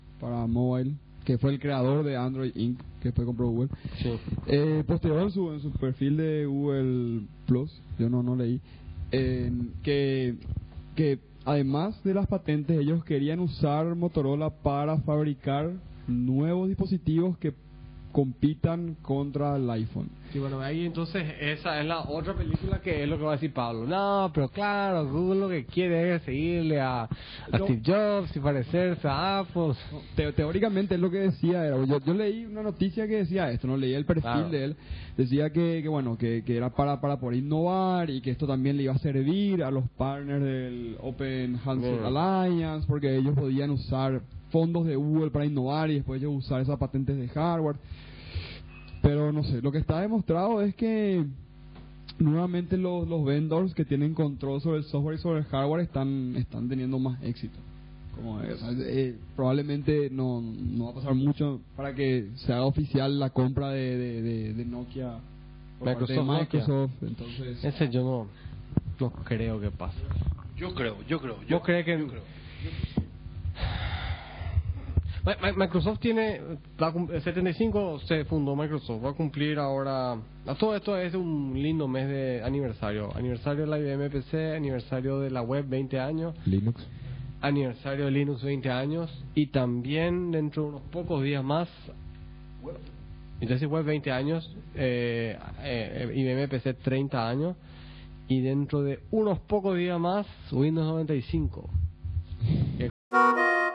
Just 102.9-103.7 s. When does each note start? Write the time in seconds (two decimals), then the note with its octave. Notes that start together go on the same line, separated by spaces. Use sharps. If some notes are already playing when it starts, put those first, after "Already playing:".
103.13 B3 F#4 A#4
103.36 F4 D#5